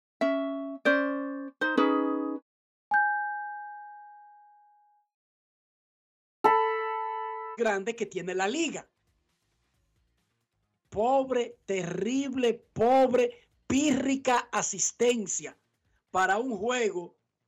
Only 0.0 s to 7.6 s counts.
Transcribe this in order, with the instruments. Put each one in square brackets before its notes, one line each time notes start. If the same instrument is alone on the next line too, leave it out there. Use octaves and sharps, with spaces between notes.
[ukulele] C#4 E5
C#4 C5 D5
D#4 C5
C#4 D#4 G#4 B4
[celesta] G#5 G6
[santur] A4 B5